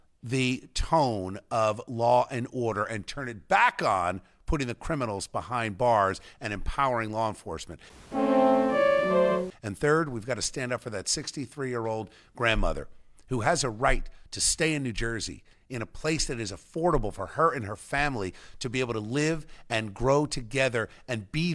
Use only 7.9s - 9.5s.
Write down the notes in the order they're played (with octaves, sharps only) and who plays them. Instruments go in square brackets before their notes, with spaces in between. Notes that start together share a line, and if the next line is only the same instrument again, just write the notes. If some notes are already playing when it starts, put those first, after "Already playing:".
[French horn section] A3 C4 [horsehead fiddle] C#4
[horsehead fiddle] C#5 D5
[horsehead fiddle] F#3 [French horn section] A3 C5 D5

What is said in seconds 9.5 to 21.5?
And third, we've got to stand up for that 63 year old grandmother who has a right to stay in New Jersey in a place that is affordable for her and her family to be able to live and grow together and be